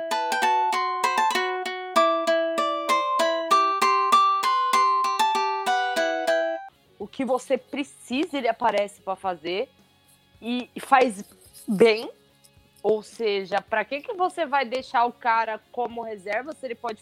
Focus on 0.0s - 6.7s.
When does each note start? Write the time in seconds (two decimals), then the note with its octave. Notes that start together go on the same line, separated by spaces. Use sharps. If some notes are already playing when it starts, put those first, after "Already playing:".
Already playing: E4
0.11 B4 A5
0.32 G5
0.42 F#4 A5
0.72 F#4 C6
1.04 C5 B5
1.18 A5
1.30 F#4 B5
1.66 F#4
1.96 E4 D6
2.27 E4
2.58 D5
2.89 C5 C6
3.19 E4 B5
3.51 G4 D6
3.82 G4 C6
4.12 G4 D6
4.43 B4 C6
4.73 G4 C6
5.04 G4
5.19 A5
5.35 G4
5.66 B4 F#5
5.96 E4 F#5
6.27 E4 G5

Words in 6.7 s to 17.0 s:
O que você precisa, ele aparece para fazer. E faz bem. Ou seja, para que, que você vai deixar o cara como reserva se ele pode